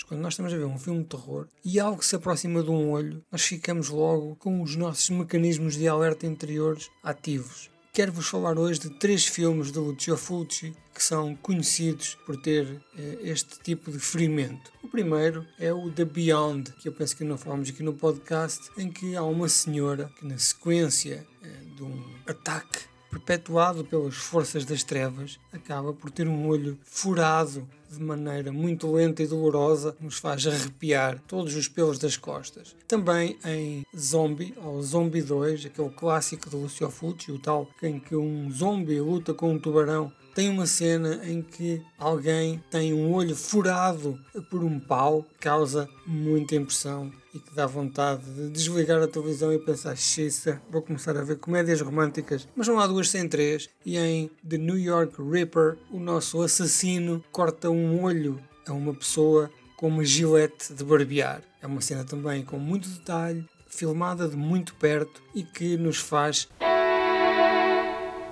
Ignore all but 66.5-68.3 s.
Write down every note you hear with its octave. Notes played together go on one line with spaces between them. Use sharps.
A3 E4 F#4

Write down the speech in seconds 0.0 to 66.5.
Quando nós estamos a ver um filme de terror e algo se aproxima de um olho, nós ficamos logo com os nossos mecanismos de alerta interiores ativos. Quero-vos falar hoje de três filmes de Lucio Fulci que são conhecidos por ter eh, este tipo de ferimento. O primeiro é o The Beyond, que eu penso que não falamos aqui no podcast, em que há uma senhora que, na sequência eh, de um ataque perpetuado pelas forças das trevas, acaba por ter um olho furado de maneira muito lenta e dolorosa, nos faz arrepiar todos os pelos das costas. Também em Zombie, ou Zombie 2, aquele clássico do Lucio Fulci, o tal em que um zombie luta com um tubarão tem uma cena em que alguém tem um olho furado por um pau, causa muita impressão e que dá vontade de desligar a televisão e pensar, xiça, vou começar a ver comédias românticas, mas não há duas sem três. E em The New York Ripper, o nosso assassino corta olho a uma pessoa com uma gilete de barbear. É uma cena também com muito detalhe, filmada de muito perto e que nos faz